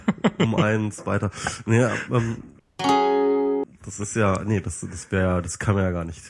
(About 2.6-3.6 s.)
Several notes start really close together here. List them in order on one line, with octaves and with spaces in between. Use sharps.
F#3 C#4 G#4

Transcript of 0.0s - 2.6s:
um eins weiter. Naja, ähm,